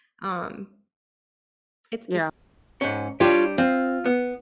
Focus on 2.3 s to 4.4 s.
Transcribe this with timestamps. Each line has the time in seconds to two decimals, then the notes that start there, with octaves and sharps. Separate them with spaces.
2.81 G#2 C#4
3.20 G3 D4 F4 G4 C#5 D5
3.58 C4 F4
4.05 B3